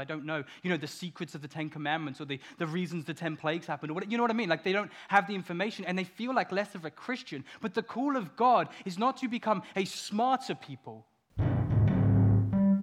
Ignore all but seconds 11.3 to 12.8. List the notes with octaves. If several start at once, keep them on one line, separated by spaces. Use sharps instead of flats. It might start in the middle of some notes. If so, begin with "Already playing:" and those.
G2 B2 D#3 D4
D2 G#2 B2
G#2 C#3 F#3 C4
G3